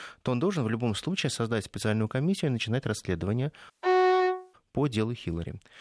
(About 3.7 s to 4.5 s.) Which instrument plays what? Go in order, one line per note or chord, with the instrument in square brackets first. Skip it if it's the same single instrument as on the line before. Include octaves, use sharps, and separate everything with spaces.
[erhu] F#4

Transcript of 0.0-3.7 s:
то он должен в любом случае создать специальную комиссию и начинать расследование